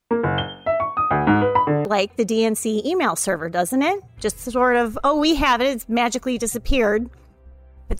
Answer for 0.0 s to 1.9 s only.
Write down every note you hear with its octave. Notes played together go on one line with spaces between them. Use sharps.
A#3
F#1
G7
E5
C#6
D#6
D2
G#2
B4
B5
D3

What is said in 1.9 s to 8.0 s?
like the DNC email server, doesn't it? Just sort of, oh, we have it, it's magically disappeared. But